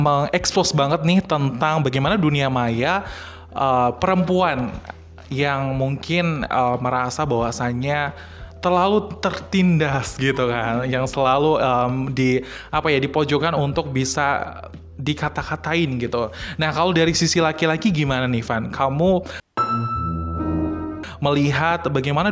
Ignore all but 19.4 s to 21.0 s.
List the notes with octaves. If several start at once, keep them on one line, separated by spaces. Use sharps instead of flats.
A#2 E6
E2
F1 D#4